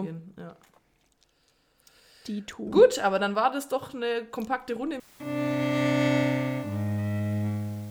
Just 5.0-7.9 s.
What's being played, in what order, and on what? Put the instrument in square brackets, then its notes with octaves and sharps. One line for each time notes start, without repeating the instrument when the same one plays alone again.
[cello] C3 D4
G#2